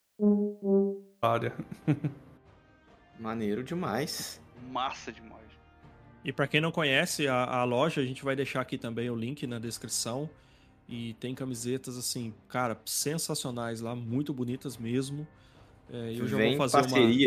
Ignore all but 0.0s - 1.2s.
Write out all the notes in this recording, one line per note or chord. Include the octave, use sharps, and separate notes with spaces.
G#3
G3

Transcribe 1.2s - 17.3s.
área. maneiro demais. Massa demais. E para quem não conhece a, a loja, a gente vai deixar aqui também o link na descrição. E tem camisetas assim, cara, sensacionais lá, muito bonitas mesmo. É, eu já Vem vou fazer parceria